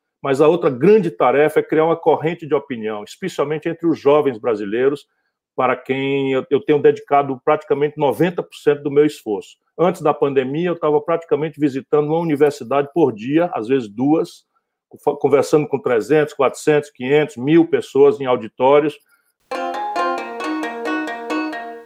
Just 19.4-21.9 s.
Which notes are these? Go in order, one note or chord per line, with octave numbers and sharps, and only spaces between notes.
C4 F4
G#3
C4 F4
A#3
D#4 F#4
A#3
D#4 F#4
A#3
D#4 F#4
A#3